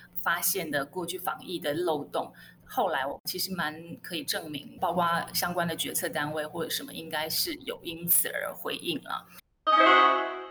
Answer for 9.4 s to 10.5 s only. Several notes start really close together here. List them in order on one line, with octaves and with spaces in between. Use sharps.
D#5 C#4 E4 C5 F#4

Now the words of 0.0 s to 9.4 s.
发现的过去防疫的漏洞。后来我其实蛮可以证明，包括相关的决策单位或者什么，应该是有因此而回应了。